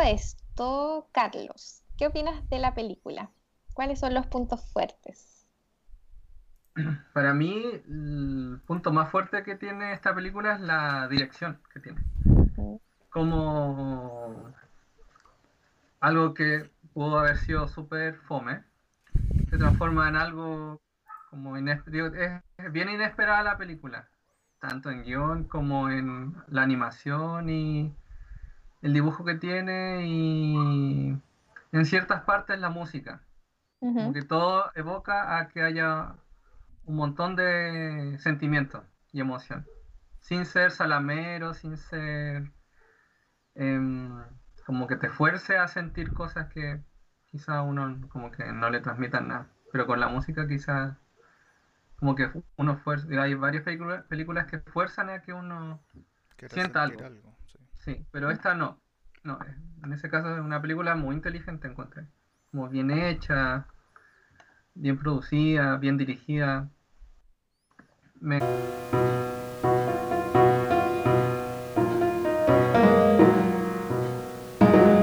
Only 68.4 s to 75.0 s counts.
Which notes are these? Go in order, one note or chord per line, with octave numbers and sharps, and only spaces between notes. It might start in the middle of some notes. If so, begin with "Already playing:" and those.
Already playing: B2 F4
B2
B2 F#4
F4
F4
B2 F#4
F4
B2
A#2 F3 F4
F4
D#4
B2 C#4
A#3
G#3
A#2 F3 F#3
B2
A#2 F3 G#3
F#3
G#3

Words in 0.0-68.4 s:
esto, Carlos, ¿qué opinas de la película? ¿Cuáles son los puntos fuertes? Para mí, el punto más fuerte que tiene esta película es la dirección que tiene. Como algo que pudo haber sido súper fome, se transforma en algo como inesperado. Es bien inesperada la película, tanto en guion como en la animación y el dibujo que tiene y en ciertas partes la música. Como que todo evoca a que haya un montón de sentimientos y emoción. Sin ser salamero, sin ser em, como que te fuerce a sentir cosas que quizá uno como que no le transmitan nada. Pero con la música quizás como que uno fuerza, hay varias películas, que fuerzan a que uno sienta algo. sí. pero esta no. No, en ese caso es una película muy inteligente, encontré. Como bien hecha, bien producida, bien dirigida. Me